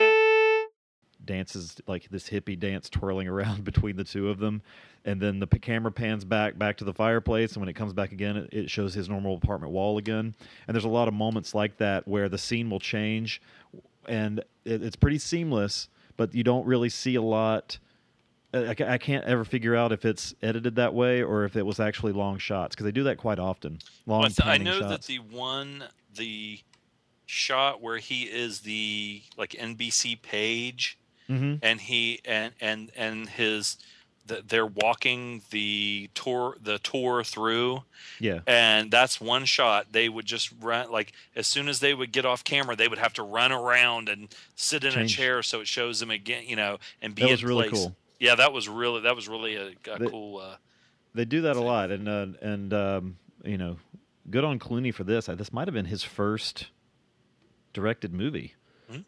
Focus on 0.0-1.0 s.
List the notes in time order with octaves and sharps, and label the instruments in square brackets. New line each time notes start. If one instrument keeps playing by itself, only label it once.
[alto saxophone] A4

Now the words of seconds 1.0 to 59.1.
dances like this hippie dance twirling around between the two of them. And then the p- camera pans back back to the fireplace. And when it comes back again it, it shows his normal apartment wall again. And there's a lot of moments like that where the scene will change. And it, it's pretty seamless but you don't really see a lot. I, I can't ever figure out if it's edited that way or if it was actually long shots because they do that quite often. Long Well, I, th- I panning know that the one the shot where he is the like NBC page Mhm. and he and and and his the, they're walking the tour the tour through yeah and that's one shot they would just run like as soon as they would get off camera they would have to run around and sit in Change. a chair so it shows them again you know and be That in was really place. cool. yeah that was really that was really a, a The- cool uh They do that a lot, and uh, and um, you know, good on Clooney for this. Uh, This might have been his first directed movie.